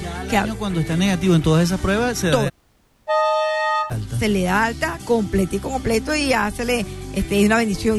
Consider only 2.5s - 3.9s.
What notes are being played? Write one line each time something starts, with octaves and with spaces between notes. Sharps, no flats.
D#5 A5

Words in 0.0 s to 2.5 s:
Ya al que año cuando está negativo en todas esas pruebas se da todo, de